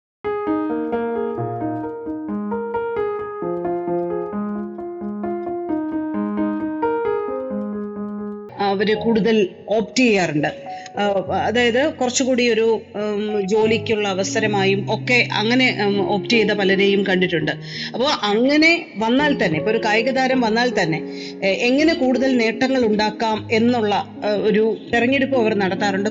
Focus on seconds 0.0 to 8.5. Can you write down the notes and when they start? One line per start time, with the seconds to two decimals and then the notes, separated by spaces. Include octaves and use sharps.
0.24 G#4
0.47 D#4
0.70 A#3
0.92 A#3
1.15 G#4
1.38 A#2
1.61 D#4
1.83 A#4
2.06 D#4
2.28 G#3
2.51 A#4
2.74 A#4
2.96 G#4
3.19 G#4
3.42 F3
3.65 F4
3.87 F3
4.10 G#4
4.33 G#3
4.55 F4
4.78 F4
5.01 G#3
5.23 F4
5.46 F4
5.69 D#4
5.92 D#4
6.14 G#3
6.37 D#4
6.60 D#4
6.82 A#4
7.05 G#4
7.28 C4
7.50 G#3
7.73 G#4
7.96 G#3
8.18 G#4